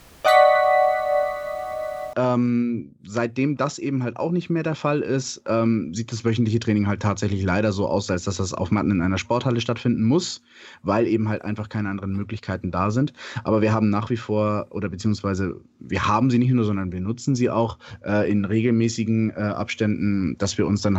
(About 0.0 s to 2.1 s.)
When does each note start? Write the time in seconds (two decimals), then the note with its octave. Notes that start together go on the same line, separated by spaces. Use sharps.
0.25 D5 D#5 F#5 C#6 B6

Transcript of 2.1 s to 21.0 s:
ähm, seitdem das eben halt auch nicht mehr der Fall ist, ähm, sieht das wöchentliche Training halt tatsächlich leider so aus, als dass das auf Matten in einer Sporthalle stattfinden muss, weil eben halt einfach keine anderen Möglichkeiten da sind. Aber wir haben nach wie vor, oder beziehungsweise wir haben sie nicht nur, sondern wir nutzen sie auch äh, in regelmäßigen äh, Abständen, dass wir uns dann